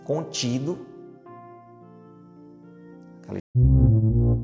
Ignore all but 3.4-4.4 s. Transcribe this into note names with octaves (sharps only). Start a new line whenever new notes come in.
B2
C2 C3
A#2
A2
A2
A#1 A#2